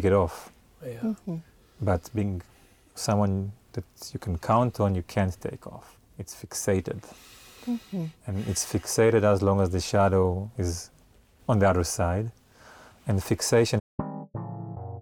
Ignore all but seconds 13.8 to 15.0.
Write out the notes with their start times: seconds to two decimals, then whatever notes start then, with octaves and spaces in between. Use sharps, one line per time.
13.99 D#3 G3 G#3 C4
14.34 A2 C#3 E3 F3
14.76 F#2 A#2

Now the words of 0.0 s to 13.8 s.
it off. Yeah. Mm-hmm. But being someone that you can count on, you can't take off. It's fixated. Mm-hmm. And it's fixated as long as the shadow is on the other side. And fixation